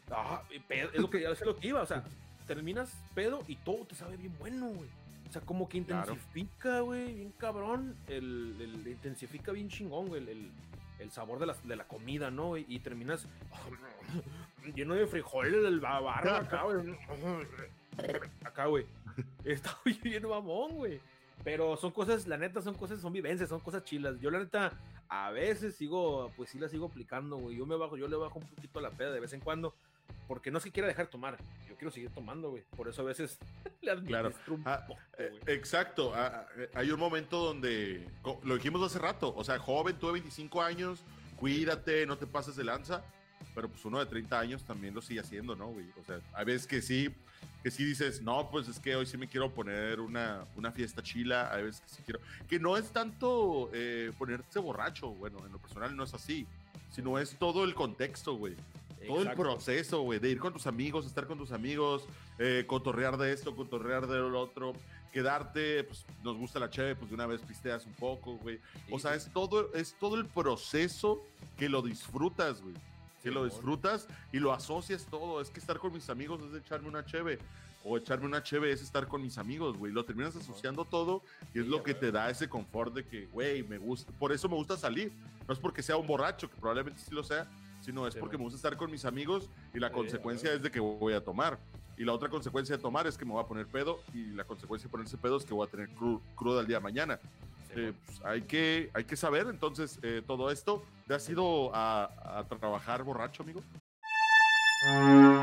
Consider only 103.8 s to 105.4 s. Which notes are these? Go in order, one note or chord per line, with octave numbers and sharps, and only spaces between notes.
A5
A6
C#3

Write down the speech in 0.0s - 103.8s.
Ah, es lo que, es lo que iba, o sea, terminas pedo y todo te sabe bien bueno, güey. O sea, como que intensifica, güey, bien cabrón. El, el, intensifica bien chingón, güey, el, el, sabor de la, de la comida, ¿no? Y, y terminas lleno de frijoles del barba acá, güey. Acá, güey. Está bien mamón, güey. Pero son cosas, la neta, son cosas, son vivencias, son cosas chilas. Yo, la neta, a veces sigo, pues sí la sigo aplicando, güey. Yo me bajo, yo le bajo un poquito a la peda de vez en cuando porque no es que quiera dejar de tomar, yo quiero seguir tomando, güey. Por eso a veces le claro. un ah, poco, eh, Exacto. Ah, eh, hay un momento donde, lo dijimos hace rato, o sea, joven, tuve 25 años, cuídate, no te pases de lanza, pero pues uno de 30 años también lo sigue haciendo, ¿no, güey? O sea, hay veces que sí, que sí dices, no, pues es que hoy sí me quiero poner una, una fiesta chila, hay veces que sí quiero, que no es tanto eh, ponerse borracho, bueno, en lo personal no es así, sino es todo el contexto, güey. Todo el proceso, güey, de ir con tus amigos, estar con tus amigos, eh, cotorrear de esto, cotorrear de lo otro, quedarte, pues nos gusta la cheve, pues de una vez pisteas un poco, güey. O sea, es todo, es todo el proceso que lo disfrutas, güey. Que lo disfrutas y lo asocias todo. Es que estar con mis amigos es echarme una cheve. O echarme una cheve es estar con mis amigos, güey. Lo terminas asociando todo y es lo que te da ese confort de que, güey, me gusta. Por eso me gusta salir. No es porque sea un borracho, que probablemente sí lo sea, sino es porque me gusta estar con mis amigos y la consecuencia es de que voy a tomar. Y la otra consecuencia de tomar es que me voy a poner pedo y la consecuencia de ponerse pedo es que voy a tener cruda el día de mañana. Eh, pues, hay, que, hay que saber entonces eh, todo esto. ¿Te has ido a, trabajar borracho, amigo?